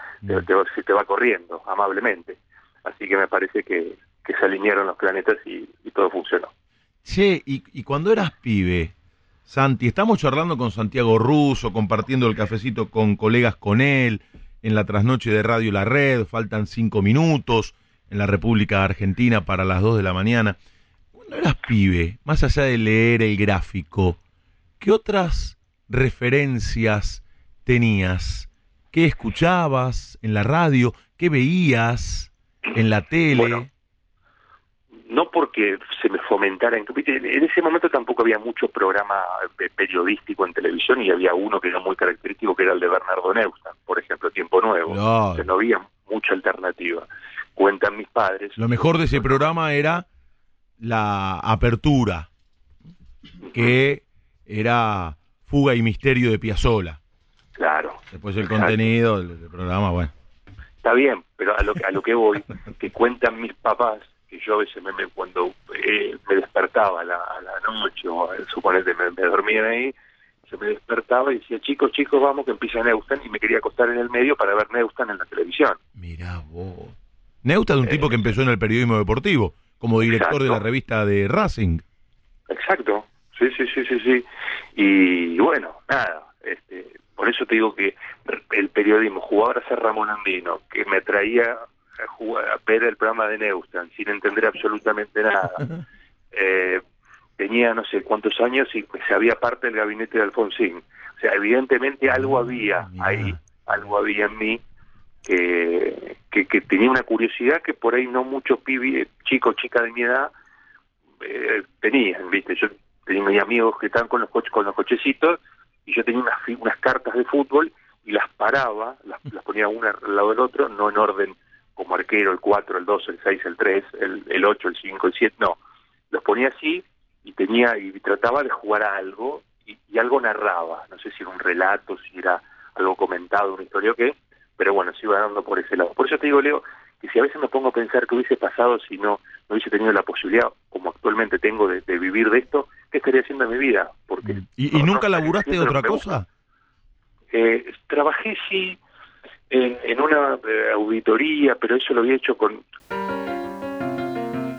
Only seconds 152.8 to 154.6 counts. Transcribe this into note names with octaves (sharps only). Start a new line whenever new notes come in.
G3 A#4
C#4 A#4
C#4 F4
G3
C#4
C3 F4
C3 F4
A#3 F4
C3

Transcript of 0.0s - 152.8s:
Te, te va- se te va corriendo, amablemente. Así que me parece que, que se alinearon los planetas y, y todo funcionó. Che, y, y cuando eras pibe, Santi, estamos charlando con Santiago Russo, compartiendo el cafecito con colegas con él, en la trasnoche de Radio La Red, faltan cinco minutos en la República Argentina para las dos de la mañana. Cuando eras pibe, más allá de leer el gráfico, ¿qué otras referencias tenías? ¿Qué escuchabas en la radio? ¿Qué veías en la tele? Bueno, no porque se me fomentara en, en ese momento tampoco había mucho programa eh, periodístico en televisión y había uno que era muy característico que era el de Bernardo Neustadt, por ejemplo, Tiempo Nuevo. No. No había mucha alternativa. Cuentan mis padres. Lo mejor de ese programa era la apertura, que era Fuga y Misterio de Piazzola. Claro. Después el Exacto. contenido del, del programa, bueno. Está bien, pero a lo, que- a lo que voy, que cuentan mis papás, que yo a veces me, me- cuando eh, me despertaba a la, a la noche, o eh, suponete me, me dormía ahí, se me despertaba y decía, chicos, chicos, vamos que empieza Neustan, y me quería acostar en el medio para ver Neustan en la televisión. Mirá vos. Neusta es un tipo que empezó en el periodismo deportivo, como director de la revista de Racing. Exacto, sí, sí, sí, sí, sí. Y bueno, nada, este, por eso te digo que el periodismo, jugador a ser Ramón Andino, que me traía a, jugar, a ver el programa de Neustan sin entender absolutamente nada, eh, tenía no sé cuántos años y sabía parte del gabinete de Alfonsín. O sea, evidentemente algo había mirá. ahí, algo había en mí que, que, que tenía una curiosidad que por ahí no muchos pibes, chicos, chicas de mi edad, eh, tenían, ¿viste? Yo tenía mis amigos que estaban con los coches, con los cochecitos y yo tenía unas, unas cartas de fútbol y las paraba, las, las ponía una al lado del otro, no en orden como arquero, el 4, el 2, el 6, el 3, el, el 8, el 5, el 7, no. Los ponía así y tenía y trataba de jugar a algo y, y algo narraba, no sé si era un relato, si era algo comentado, una historia o qué, pero bueno, se iba dando por ese lado. Por eso te digo, Leo, que si a veces me pongo a pensar qué hubiese pasado si no, no hubiese tenido la posibilidad, como actualmente tengo, de, de vivir de esto, ¿qué estaría haciendo en mi vida? Porque ¿Y, y nunca no- laburaste otra cosa? Eh, trabajé sí en, en una eh, auditoría, pero eso lo había hecho con